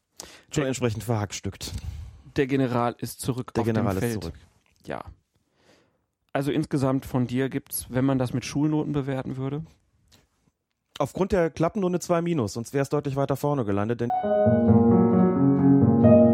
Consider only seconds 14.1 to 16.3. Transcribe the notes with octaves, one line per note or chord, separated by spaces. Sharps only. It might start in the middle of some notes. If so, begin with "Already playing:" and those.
Already playing: F#5
G#3
A#2
A#2
F#3
F#3
C#3
C#3
A#2
A#2 D#5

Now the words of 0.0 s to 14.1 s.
schon Der- entsprechend verhackstückt. Der General ist zurück Der General ist Feld. zurück. Ja. Also insgesamt von dir gibt's, wenn man das mit Schulnoten bewerten würde, Aufgrund der Klappen nur eine 2 minus, sonst wäre es deutlich weiter vorne gelandet, denn